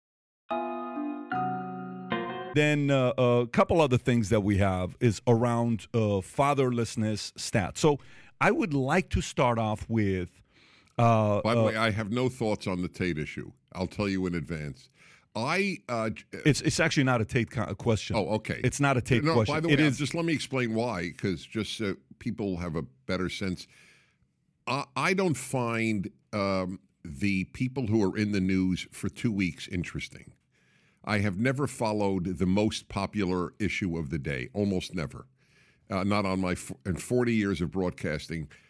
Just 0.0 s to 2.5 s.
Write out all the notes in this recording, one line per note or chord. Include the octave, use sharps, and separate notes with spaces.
B3 F4 E5 G#5 D#6
D4
C3 F#3 F#5 D#6 F6
A#3 F4 C5
F#4 C5